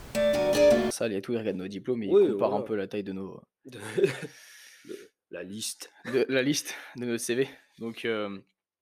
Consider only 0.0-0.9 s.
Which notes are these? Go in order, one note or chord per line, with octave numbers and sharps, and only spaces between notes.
A3 D5
E2 G2 D3 F#4 A#4 G#5
D4 E4 G#4 A#4 D5
G#2 D3 A3 A#3 F4 F#4